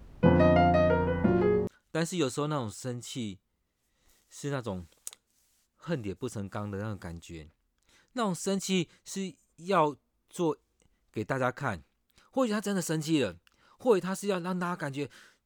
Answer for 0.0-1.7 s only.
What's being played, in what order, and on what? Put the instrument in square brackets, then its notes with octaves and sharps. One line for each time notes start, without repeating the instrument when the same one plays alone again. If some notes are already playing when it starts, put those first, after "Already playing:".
[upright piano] F2 D3 F3 B3 [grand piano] B4
[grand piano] D#5
F5
D#5
A#4
B4
[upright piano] A#2 F#3 A#3 D4 [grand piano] F4
[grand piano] G#4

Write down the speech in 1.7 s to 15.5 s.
但是有时候那种生气是那种恨铁不成钢的那种感觉，那种生气是要做给大家看，或许他真的生气了，或许他是要让大家感觉